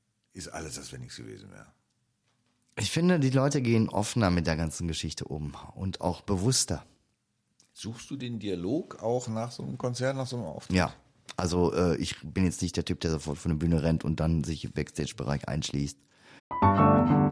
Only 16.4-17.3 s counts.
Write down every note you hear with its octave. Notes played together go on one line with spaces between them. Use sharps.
B5
G2 A5 C#6
D3 A3 D4 C#6 E6
E2
D3 G3